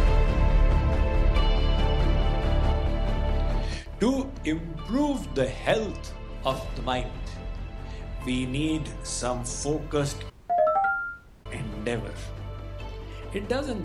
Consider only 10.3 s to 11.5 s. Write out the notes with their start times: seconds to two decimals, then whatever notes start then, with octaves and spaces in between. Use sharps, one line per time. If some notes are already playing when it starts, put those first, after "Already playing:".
10.50 F5
10.58 D#5
10.67 E6
10.75 G5
10.84 F6